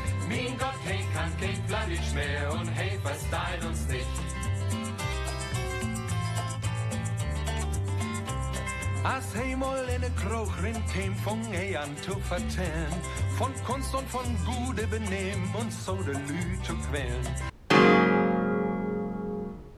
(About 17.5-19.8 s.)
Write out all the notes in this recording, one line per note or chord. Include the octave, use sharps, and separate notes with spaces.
G#2 C#3 F#3 A#3 G#4